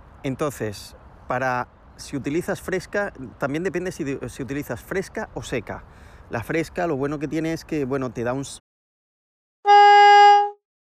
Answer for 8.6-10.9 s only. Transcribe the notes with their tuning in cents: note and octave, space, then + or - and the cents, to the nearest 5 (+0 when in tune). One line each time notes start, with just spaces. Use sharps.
G#4 -25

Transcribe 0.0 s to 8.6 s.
Entonces, para si utilizas fresca, también depende si, si, utilizas fresca o seca. La fresca lo bueno que tiene es que bueno, te da un,